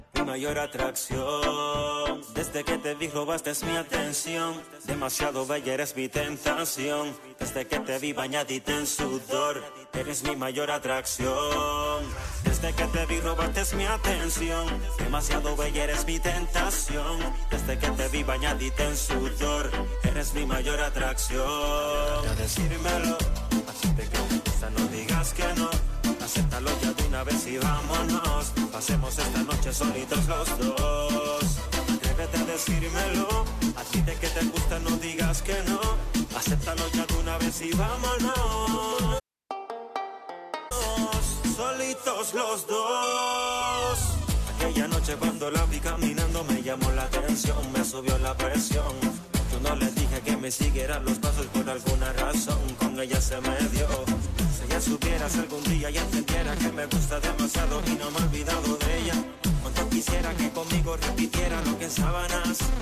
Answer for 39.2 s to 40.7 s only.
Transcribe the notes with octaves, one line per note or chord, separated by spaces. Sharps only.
G4
A#3
G4
F3
D#4